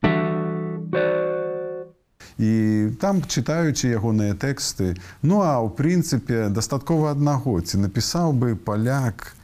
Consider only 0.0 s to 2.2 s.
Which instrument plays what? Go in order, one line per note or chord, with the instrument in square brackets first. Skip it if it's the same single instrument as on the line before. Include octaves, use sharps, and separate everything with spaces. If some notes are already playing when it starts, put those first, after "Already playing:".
[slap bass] E3 G3 D4 [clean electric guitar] F#4 A4 E5
[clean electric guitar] F#4 C5 D5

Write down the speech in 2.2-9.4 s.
І там чытаючы ягоныя тэксты, ну а ў прынцыпе дастаткова аднаго, ці напісаў бы паляк